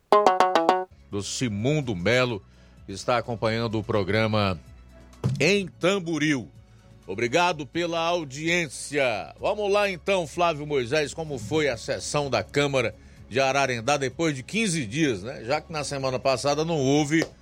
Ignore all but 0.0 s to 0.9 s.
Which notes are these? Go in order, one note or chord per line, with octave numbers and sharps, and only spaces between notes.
G#3
F#3
F#3
E3
F#3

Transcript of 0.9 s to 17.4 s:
do Simundo Melo, que está acompanhando o programa em Tamburil. Obrigado pela audiência. Vamos lá então, Flávio Moisés, como foi a sessão da Câmara de Ararendá depois de 15 dias, né? Já que na semana passada não houve